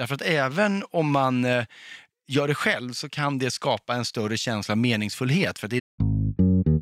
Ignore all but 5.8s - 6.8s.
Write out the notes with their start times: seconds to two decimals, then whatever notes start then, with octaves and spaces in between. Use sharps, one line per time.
6.00 G#1
6.39 F#2
6.66 D#2